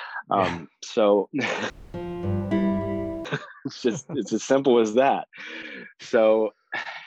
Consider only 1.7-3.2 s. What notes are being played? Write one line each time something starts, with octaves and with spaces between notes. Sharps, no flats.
F3
G2
G3 E4
G3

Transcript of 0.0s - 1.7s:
Um so